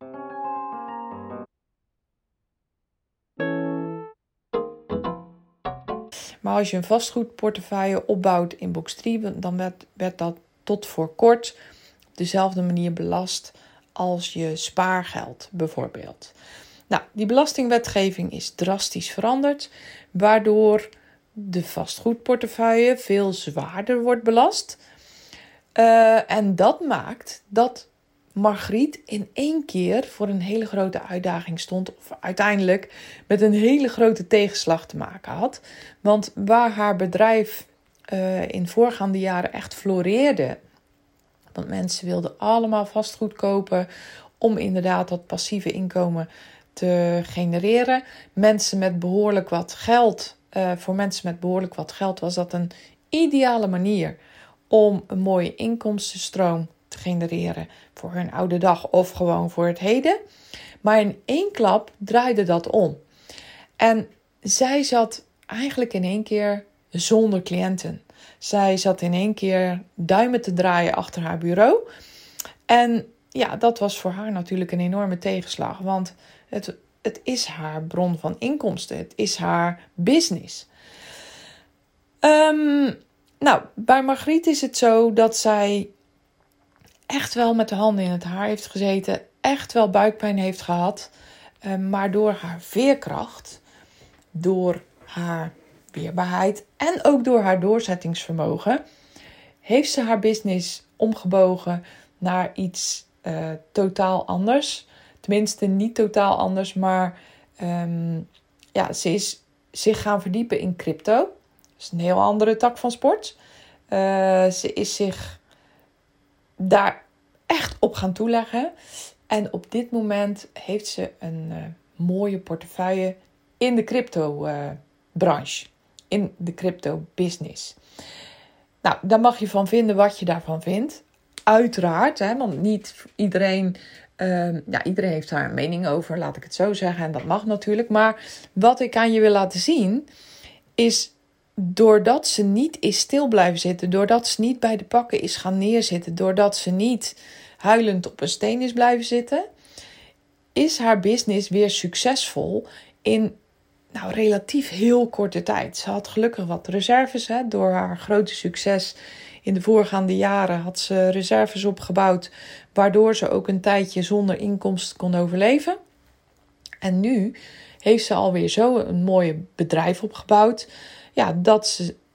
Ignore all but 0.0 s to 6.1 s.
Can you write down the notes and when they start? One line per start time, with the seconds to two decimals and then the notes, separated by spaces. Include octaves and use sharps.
0.01 C3
0.14 C#4
0.30 G#5
0.44 C5
0.56 G#5
0.72 A#3
0.88 A#5
1.11 G2
1.30 B2
3.40 E3 C#4 A4 C#5
4.54 D#3 A#3 C4 G#4
4.90 E2 G#2 E3
5.04 E3 F3 C4 E4 F4
5.65 C3 C#5 F#5 A#5 D6
5.88 G3 A3 F4 F#4